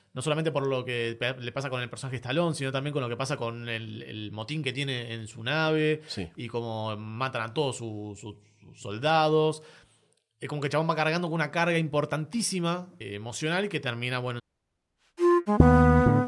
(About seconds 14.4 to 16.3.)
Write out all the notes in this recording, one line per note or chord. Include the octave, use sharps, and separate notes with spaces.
F4
G#3
D#2 B3
A2 D3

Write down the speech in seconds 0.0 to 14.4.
No solamente por lo que le pasa con el personaje Stallone, sino también con lo que pasa con el, el motín que tiene en su nave Sí. y cómo matan a todos sus, sus- sus soldados. Es como que chabón va cargando con una carga importantísima, eh, emocional, que termina, bueno,